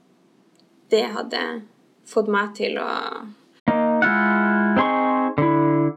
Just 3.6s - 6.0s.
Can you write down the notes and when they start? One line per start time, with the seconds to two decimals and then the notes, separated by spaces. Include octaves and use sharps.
3.68 A#3 D#4
4.02 G#3 E4 F4 F#5
4.77 C4 D#4 G#4 C6 C#6
5.38 D3 E4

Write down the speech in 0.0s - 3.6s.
det hadde fått meg til å